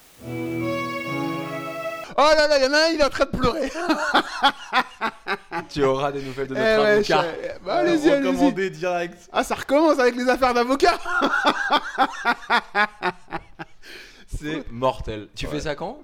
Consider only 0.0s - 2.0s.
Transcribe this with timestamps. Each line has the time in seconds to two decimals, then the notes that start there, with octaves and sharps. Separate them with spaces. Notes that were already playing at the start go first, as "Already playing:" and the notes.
0.21 E2 B2 B3 E4
0.63 C#5
1.06 C#3 E3 C#4 C#5
1.49 E5